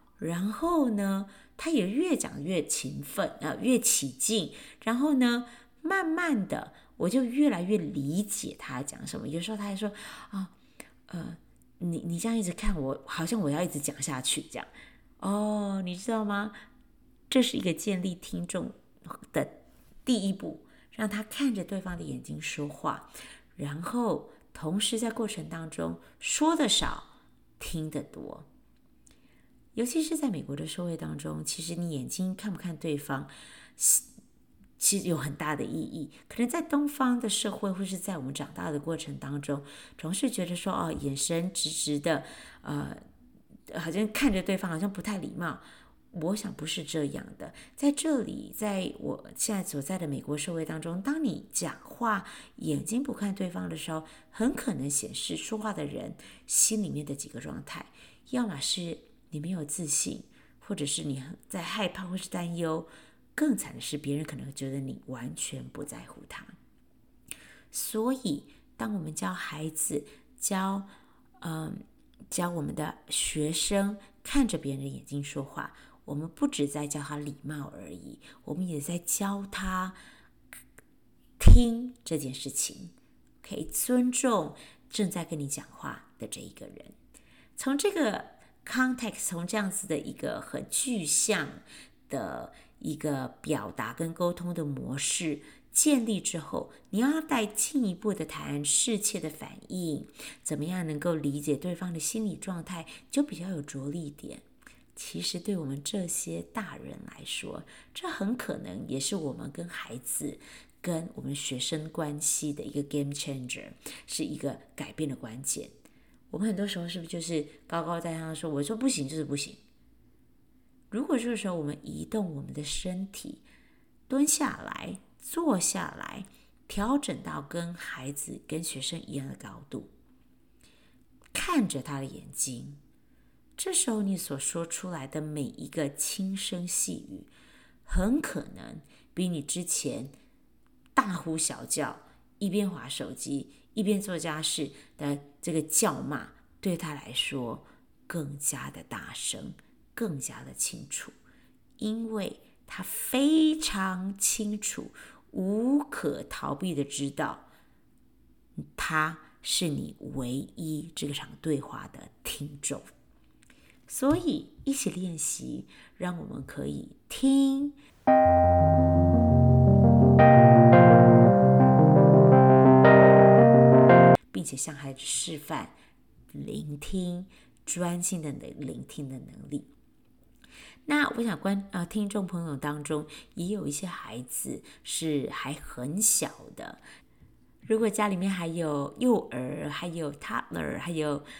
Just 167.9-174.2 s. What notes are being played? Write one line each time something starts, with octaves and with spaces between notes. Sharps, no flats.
C4 D#5 G5
F2
F2
D#3
C4
F2
A#3
C3
C3
G3
A#3
C3
A#3 D#5 G5
A#2
A#2
F3 C5 F5
A#3
A#2
G3
C3
C4
D#3
G3
C3
C4
C3
C3
G3 A#4 D#5
C4
C3
A#3
C3
C3
F3 C5 F5